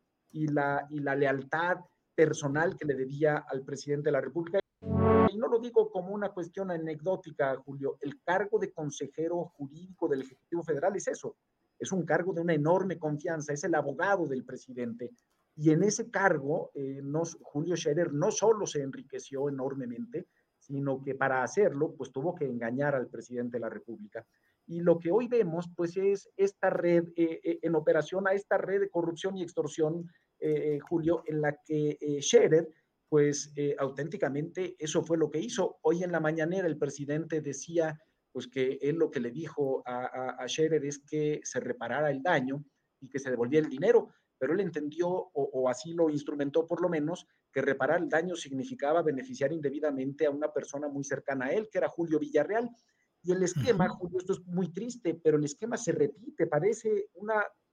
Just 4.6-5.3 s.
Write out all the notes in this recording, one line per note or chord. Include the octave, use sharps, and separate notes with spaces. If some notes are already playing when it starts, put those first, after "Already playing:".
F#2 C#3 F#3 A3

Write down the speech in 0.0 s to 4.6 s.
y la, y la lealtad personal que le debía al presidente de la República.